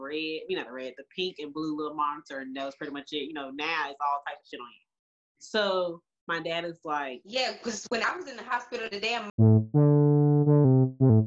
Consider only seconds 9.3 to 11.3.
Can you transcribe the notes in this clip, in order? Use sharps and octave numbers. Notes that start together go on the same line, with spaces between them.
A2
D3
D3
C3
C3
A2